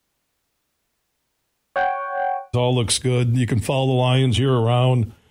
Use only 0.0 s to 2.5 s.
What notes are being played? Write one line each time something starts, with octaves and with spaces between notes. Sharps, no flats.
C#5 F#5 G5